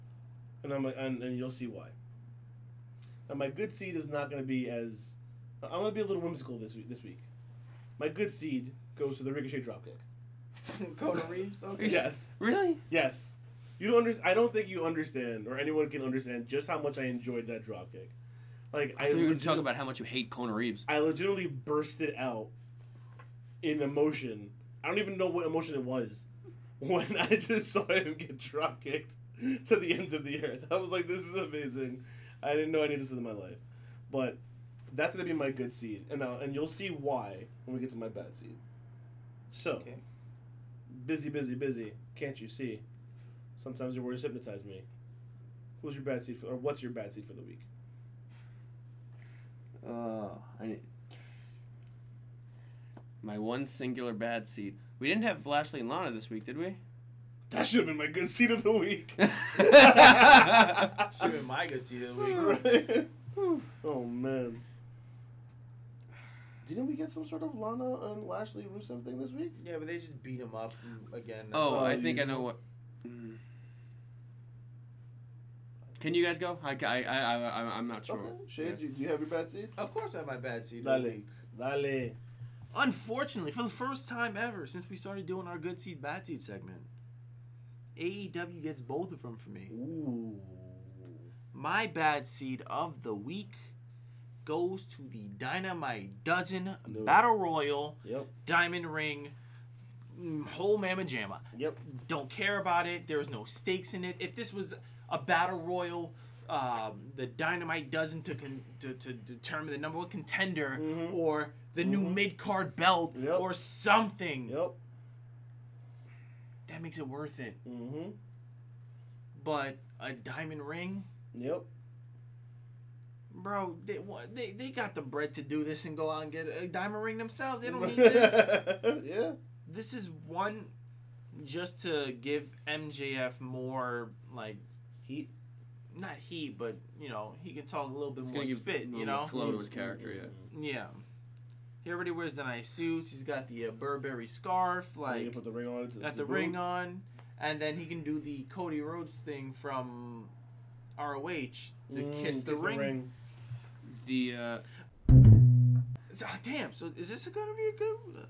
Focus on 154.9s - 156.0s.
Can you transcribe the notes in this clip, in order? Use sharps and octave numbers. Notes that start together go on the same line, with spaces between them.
C3
G3
A2
B2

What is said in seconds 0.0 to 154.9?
and I'm a, and, and you'll see why. And my good seed is not gonna be as I'm gonna be a little whimsical this week. This week, my good seed goes to the Ricochet dropkick. Kona Reeves. Okay. Yes, Really? yes. You don't understand. I don't think you understand, or anyone can understand, just how much I enjoyed that dropkick. Like I thought you were going to legit- talk about how much you hate Kona Reeves. I legitimately bursted out in emotion. I don't even know what emotion it was when I just saw him get drop kicked to the ends of the earth. I was like, this is amazing. I didn't know any of this in my life. But that's gonna be my good seed. And now and you'll see why when we get to my bad seed. So Okay. Busy, busy, busy. Can't you see? Sometimes your words hypnotize me. Who's your bad seed for or what's your bad seed for the week? Oh, I need my one singular bad seed. We didn't have Lashley and Lana this week, did we? That should have been my good seed of the week. Should have been my good seed of the week. Right. oh man. Didn't we get some sort of Lana and Lashley Rusev thing this week? yeah, but they just beat him up again. Oh, all I think I know what. Mm. Can you guys go? I, I, I, I, I'm not sure. Okay. Shade, do, do you have your bad seed? Of course, I have my bad seed. Dale. Dale. Unfortunately, for the first time ever since we started doing our good seed bad seed segment, AEW gets both of them for me. Ooh. My bad seed of the week goes to the Dynamite Dozen No. Battle Royal Yep. Diamond Ring mm, whole mamma jamma. Yep. Don't care about it. There's no stakes in it. If this was a battle royal, um, the Dynamite doesn't to, con- to to determine the number one contender or the new mid card belt Yep. or something, Yep. that makes it worth it. Mm-hmm. But a diamond ring, Yep. Bro, they wa- they they got the bread to do this and go out and get a diamond ring themselves. They don't need this. yeah. this is one just to give MJF more like Heat. not heat, but you know he can talk a little bit It's more gonna give spit. a You know, flow to his character. Yeah. yeah. He already wears the nice suits. He's got the uh, Burberry scarf, Like, you like put the ring on. To, got to the boot. ring on, and then he can do the Cody Rhodes thing from ROH to Mm, kiss the ring. The uh,